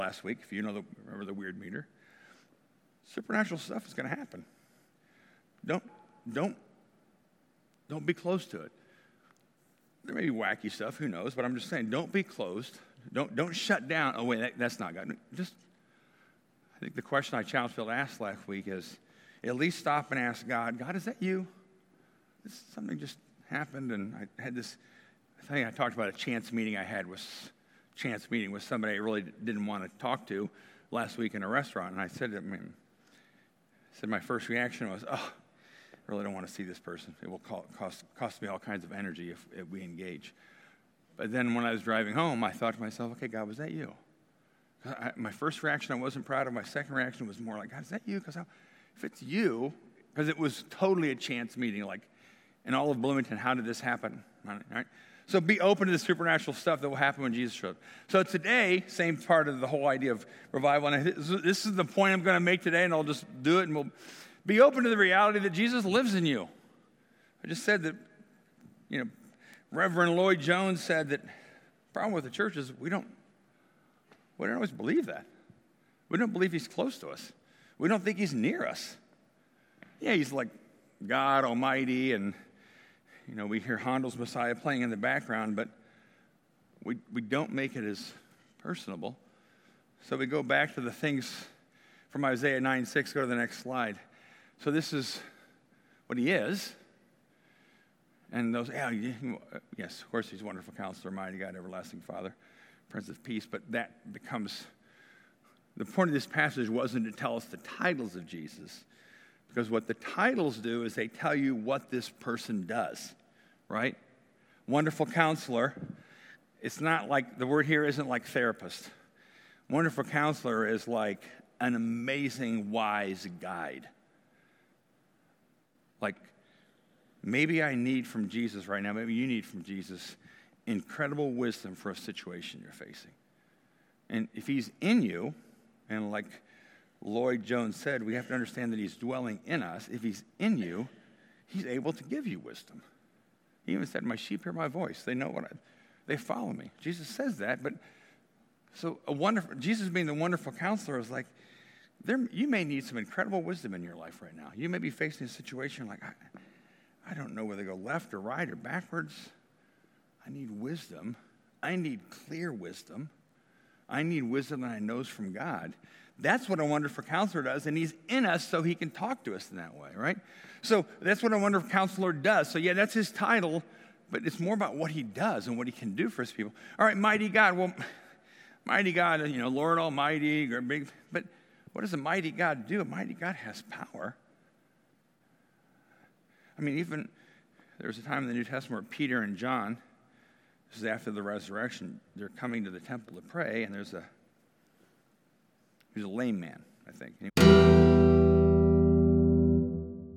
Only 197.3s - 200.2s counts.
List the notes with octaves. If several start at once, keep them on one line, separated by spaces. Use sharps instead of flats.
E2 G3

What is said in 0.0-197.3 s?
last week, if you know the, remember the weird meter. Supernatural stuff is going to happen. Don't, don't, don't be close to it. There may be wacky stuff, who knows, but I'm just saying, don't be closed. Don't, don't shut down. Oh, wait, that, that's not God. Just, I think the question I challenged Phil to ask last week is at least stop and ask God, God, is that you? This, something just happened, and I had this I think I talked about a chance meeting I had with chance meeting with somebody I really didn't want to talk to last week in a restaurant, and I said, I mean, I said my first reaction was, oh, really don't want to see this person. It will cost, cost me all kinds of energy if, if we engage. But then when I was driving home, I thought to myself, okay, God, was that you? I, my first reaction, I wasn't proud of. My second reaction was more like, God, is that you? Because if it's you, because it was totally a chance meeting, like in all of Bloomington, how did this happen? All right? So be open to the supernatural stuff that will happen when Jesus shows up. So today, same part of the whole idea of revival. And this is the point I'm going to make today, and I'll just do it, and we'll be open to the reality that Jesus lives in you. I just said that, you know, Reverend Lloyd Jones said that the problem with the church is we don't, we don't always believe that. We don't believe he's close to us. We don't think he's near us. Yeah, he's like God Almighty, and, you know, we hear Handel's Messiah playing in the background, but we, we don't make it as personable. So we go back to the things from Isaiah 9 6. Go to the next slide. So this is what he is. And those, yeah, yes, of course, he's wonderful counselor, mighty God, everlasting Father, Prince of Peace. But that becomes the point of this passage wasn't to tell us the titles of Jesus, because what the titles do is they tell you what this person does, right? Wonderful counselor. It's not like the word here isn't like therapist. Wonderful counselor is like an amazing, wise guide. Like, maybe I need from Jesus right now, maybe you need from Jesus incredible wisdom for a situation you're facing. And if he's in you, and like Lloyd Jones said, we have to understand that he's dwelling in us. If he's in you, he's able to give you wisdom. He even said, My sheep hear my voice. They know what I, they follow me. Jesus says that, but so a wonderful Jesus being the wonderful counselor is like, there, you may need some incredible wisdom in your life right now. You may be facing a situation like, I, I don't know whether to go left or right or backwards. I need wisdom. I need clear wisdom. I need wisdom that I knows from God. That's what a wonderful counselor does, and he's in us so he can talk to us in that way, right? So that's what a wonderful counselor does. So, yeah, that's his title, but it's more about what he does and what he can do for his people. All right, mighty God. Well, mighty God, you know, Lord Almighty, big, but what does a mighty God do? A mighty God has power. I mean, even there was a time in the New Testament where Peter and John, this is after the resurrection, they're coming to the temple to pray, and there's a he's a lame man, I think, and